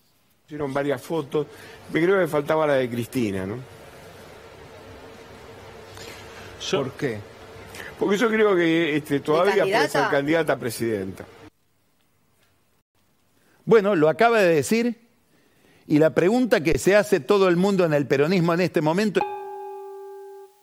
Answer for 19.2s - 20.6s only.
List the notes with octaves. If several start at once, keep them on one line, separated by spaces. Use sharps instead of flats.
G4 G#5